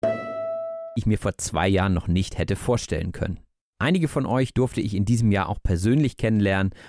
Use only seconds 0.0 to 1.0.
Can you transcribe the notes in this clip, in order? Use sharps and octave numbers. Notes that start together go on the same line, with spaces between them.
E5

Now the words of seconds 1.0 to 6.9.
ich mir vor zwei Jahren noch nicht hätte vorstellen können. Einige von euch durfte ich in diesem Jahr auch persönlich kennenlernen